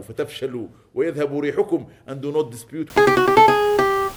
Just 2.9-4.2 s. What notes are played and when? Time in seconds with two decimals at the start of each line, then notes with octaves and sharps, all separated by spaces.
2.97 G#4
3.07 G4
3.17 F#4
3.28 G4
3.37 A4
3.48 G#4
3.79 G4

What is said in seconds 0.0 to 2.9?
فتفشلوا ويذهب ريحكم and do not dispute